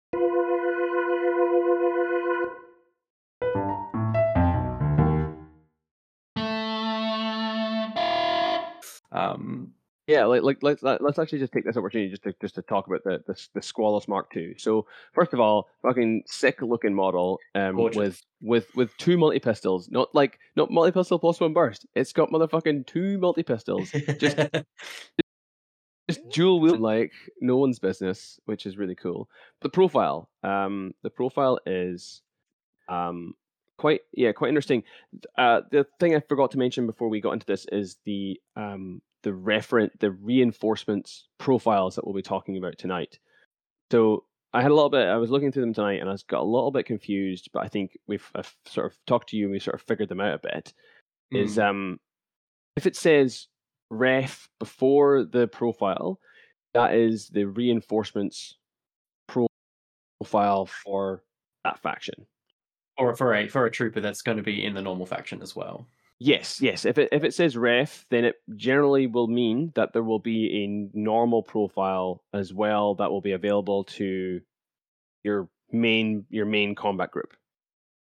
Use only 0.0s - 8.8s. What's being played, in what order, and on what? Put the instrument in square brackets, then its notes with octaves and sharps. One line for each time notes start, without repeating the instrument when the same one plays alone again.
[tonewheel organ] F4 B4
[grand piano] B4
G2
A#5
A2
E5
F2
B1
D2
D#2
[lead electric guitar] A3
E4 F5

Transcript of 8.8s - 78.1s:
Um Yeah, like, like let's let- let's actually just take this opportunity just to just to talk about the the, the Squalus Mark II. So first of all, fucking sick looking model um, with with with two multi pistols, not like not multi pistol plus one burst. It's got motherfucking two multi pistols, just just dual wield like no one's business, which is really cool. The profile, um, the profile is um quite yeah quite interesting. Uh, the thing I forgot to mention before we got into this is the um the referent the reinforcements profiles that we'll be talking about tonight. So I had a little bit. I was looking through them tonight, and I got a little bit confused. But I think we've I've sort of talked to you, and we sort of figured them out a bit. Mm. Is um, if it says ref before the profile, that is the reinforcements profile for that faction, or for a for a trooper that's going to be in the normal faction as well. Yes, yes. If it if it says ref, then it generally will mean that there will be a normal profile as well that will be available to your main your main combat group.